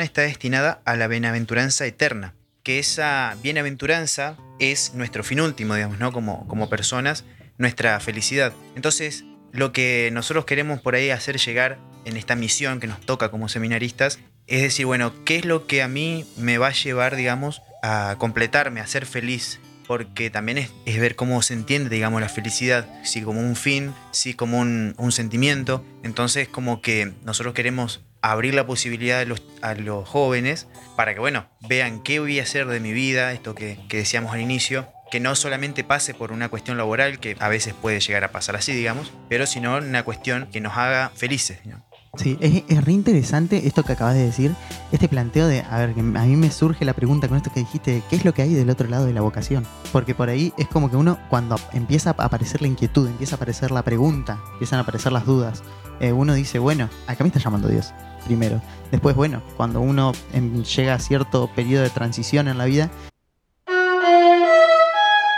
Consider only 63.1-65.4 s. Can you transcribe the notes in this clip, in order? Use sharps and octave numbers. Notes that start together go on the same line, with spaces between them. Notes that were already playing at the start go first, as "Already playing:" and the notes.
F#4
F4
E5
G#5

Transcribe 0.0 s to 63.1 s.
está destinada a la bienaventuranza eterna, que esa bienaventuranza es nuestro fin último, digamos, ¿no? Como, como personas, nuestra felicidad. Entonces, lo que nosotros queremos por ahí hacer llegar en esta misión que nos toca como seminaristas, es decir, bueno, ¿qué es lo que a mí me va a llevar, digamos, a completarme, a ser feliz porque también es, ver cómo se entiende, digamos, la felicidad, si como un fin, si como un, sentimiento. Entonces, como que nosotros queremos abrir la posibilidad a los, a los, jóvenes para que, bueno, vean qué voy a hacer de mi vida, esto que, que decíamos al inicio, que no solamente pase por una cuestión laboral, que a veces puede llegar a pasar así, digamos, pero sino una cuestión que nos haga felices. Sí, es, es, re interesante esto que acabas de decir, este planteo de, a ver, a mí me surge la pregunta con esto que dijiste, ¿qué es lo que hay del otro lado de la vocación? Porque por ahí es como que uno, cuando empieza a aparecer la inquietud, empieza a aparecer la pregunta, empiezan a aparecer las dudas, eh, uno dice, bueno, acá me está llamando Dios, primero. Después, bueno, cuando uno llega a cierto periodo de transición en la vida,